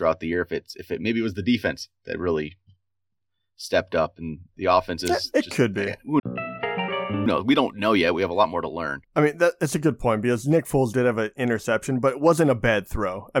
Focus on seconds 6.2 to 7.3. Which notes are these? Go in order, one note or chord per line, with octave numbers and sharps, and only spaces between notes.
B1
E5
G#4 A#4 F5
F#3 G5 A#5
G4 C#5 D5
G#2 D4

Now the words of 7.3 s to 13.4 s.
knows? We don't know yet. We have a lot more to learn. I mean, that, that's a good point because Nick Foles did have an interception, but it wasn't a bad throw. I